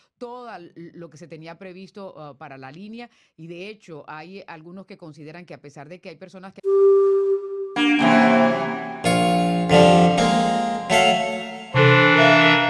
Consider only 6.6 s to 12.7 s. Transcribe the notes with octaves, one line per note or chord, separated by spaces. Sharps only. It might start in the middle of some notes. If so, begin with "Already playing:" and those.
G4
A#3 D4
F#2 C3 E3 A#3
A#1 F4 C#6
F2 D3 F3 G3
G#3 A#3 C4
F#3 A3 A4 F5
C3 E3 D4 A4 C5
A#4 E5 F5